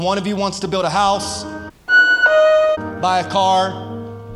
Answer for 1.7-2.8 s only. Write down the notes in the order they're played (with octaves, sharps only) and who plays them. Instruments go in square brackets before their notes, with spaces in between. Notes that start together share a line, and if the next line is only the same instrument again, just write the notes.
[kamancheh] F#6
D#5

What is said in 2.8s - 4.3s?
buy a car,